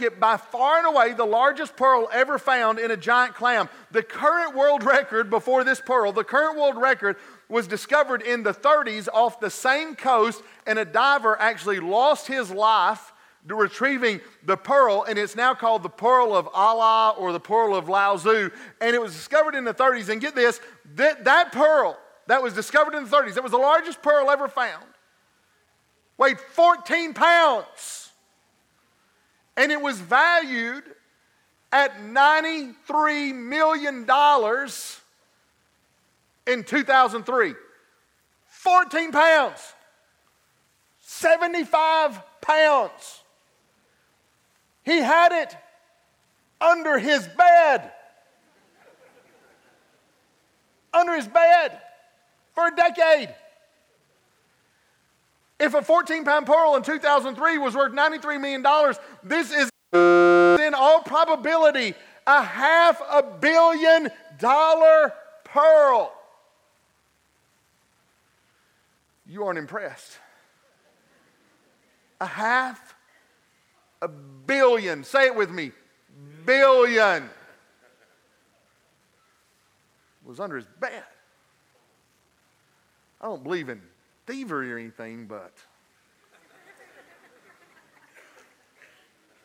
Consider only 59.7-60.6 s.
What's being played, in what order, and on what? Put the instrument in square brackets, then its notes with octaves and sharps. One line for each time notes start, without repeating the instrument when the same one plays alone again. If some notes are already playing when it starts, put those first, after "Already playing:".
[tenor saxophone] F3